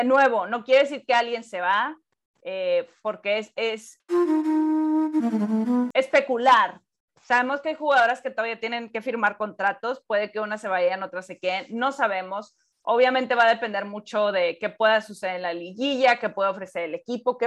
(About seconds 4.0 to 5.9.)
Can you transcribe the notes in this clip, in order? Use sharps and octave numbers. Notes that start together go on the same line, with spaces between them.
F4
D#4
D#4
D#4
A#3
A3
G#3
A3
B3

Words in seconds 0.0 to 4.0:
nuevo, no quiere decir que alguien se va, eh, porque es, es